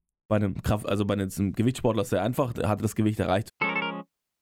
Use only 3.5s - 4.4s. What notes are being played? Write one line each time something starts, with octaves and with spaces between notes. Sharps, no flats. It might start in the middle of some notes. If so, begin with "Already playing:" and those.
F3 G#3 C#4 A4
A#4
A4
A#4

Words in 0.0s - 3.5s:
bei einem Kraft, also bei einem Gewichtssportler ist sehr einfach, der hat das Gewicht erreicht